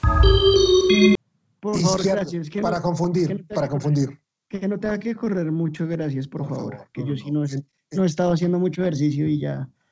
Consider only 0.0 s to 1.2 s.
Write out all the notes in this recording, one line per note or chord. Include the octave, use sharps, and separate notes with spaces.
A1 D#2 G#2
G4
F#4
G#3 F#4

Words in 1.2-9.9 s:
Por favor, gracias. Que para no- confundir, que no tenga para confundir. correr- Que no tenga que correr mucho, gracias, por, favor. Que yo sí no, he- no he estado haciendo mucho ejercicio y ya